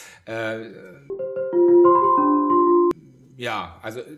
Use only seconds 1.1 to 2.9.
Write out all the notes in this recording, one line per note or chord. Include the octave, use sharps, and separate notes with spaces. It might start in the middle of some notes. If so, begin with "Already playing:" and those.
Already playing: G4
C5
C5
F4
F4
C5 C6
B5
G4 C6
D4
D4
F4 C6
F4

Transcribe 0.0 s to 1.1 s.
Äh,